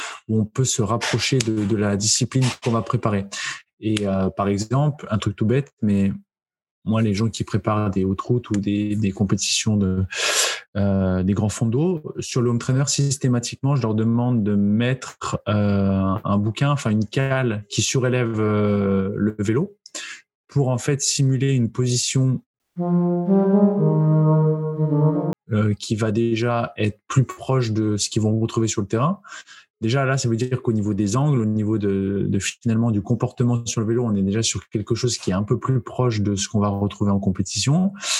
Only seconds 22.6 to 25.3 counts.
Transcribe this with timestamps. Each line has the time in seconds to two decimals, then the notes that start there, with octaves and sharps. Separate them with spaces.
22.77 F3
23.26 G3
23.51 G#3
23.77 D#3
24.76 D#3
24.89 D3
25.01 D#3
25.14 F3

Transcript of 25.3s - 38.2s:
euh, qui va déjà être plus proche de ce qu'ils vont retrouver sur le terrain. Déjà là, ça veut dire qu'au niveau des angles, au niveau de, de, finalement du comportement sur le vélo, on est déjà sur quelque chose qui est un peu plus proche de ce qu'on va retrouver en compétition.